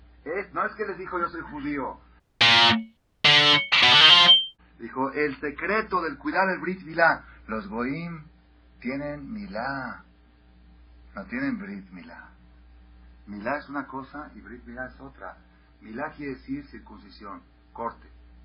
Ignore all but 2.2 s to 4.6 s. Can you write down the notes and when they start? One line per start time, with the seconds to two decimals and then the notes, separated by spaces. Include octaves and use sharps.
2.41 A#2
3.25 D3
3.83 B2
3.92 D3
4.01 D#3
4.09 F3